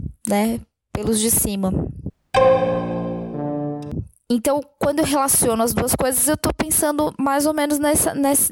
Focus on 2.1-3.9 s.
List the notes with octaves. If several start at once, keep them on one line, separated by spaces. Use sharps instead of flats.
A#1 C5 G5
D3